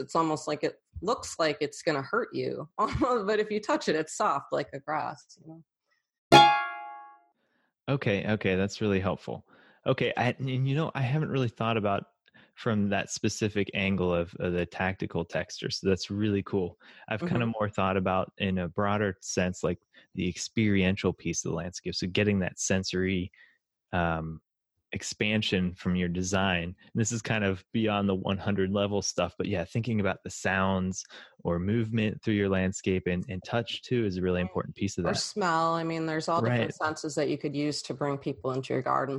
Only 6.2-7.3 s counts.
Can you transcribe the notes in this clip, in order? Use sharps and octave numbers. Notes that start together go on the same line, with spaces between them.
F5 G#5 C#6 D6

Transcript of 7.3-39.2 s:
Okay, okay, that's really helpful. Okay, I, and you know, I haven't really thought about from that specific angle of, of the tactical texture. So that's really cool. I've mm-hmm. kind of more thought about in a broader sense, like the experiential piece of the landscape. So getting that sensory um, expansion from your design. And this is kind of beyond the 100 level stuff, but yeah, thinking about the sounds or movement through your landscape and, and touch too is a really important piece of that. Or smell. I mean, there's all different senses that you could use to bring people into your garden.